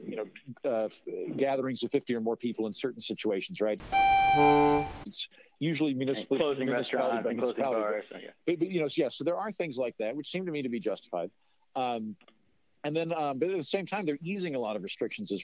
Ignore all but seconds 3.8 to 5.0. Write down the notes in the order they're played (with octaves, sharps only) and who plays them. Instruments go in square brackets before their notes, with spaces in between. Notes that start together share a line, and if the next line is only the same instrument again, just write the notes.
[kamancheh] G5
[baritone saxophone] D3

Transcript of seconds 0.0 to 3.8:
you know uh, gatherings of 50 or more people in certain situations, right?